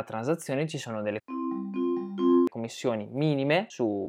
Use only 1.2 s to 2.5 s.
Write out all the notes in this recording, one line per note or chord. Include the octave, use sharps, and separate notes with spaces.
C4 E4
G3
C4 F4
G3
C4 F4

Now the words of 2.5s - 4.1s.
commissioni minime minime su